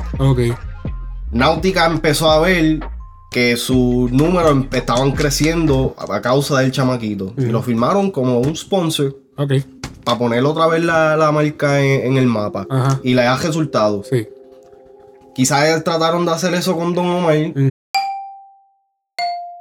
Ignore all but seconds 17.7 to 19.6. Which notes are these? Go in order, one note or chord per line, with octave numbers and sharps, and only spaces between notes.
G5
F5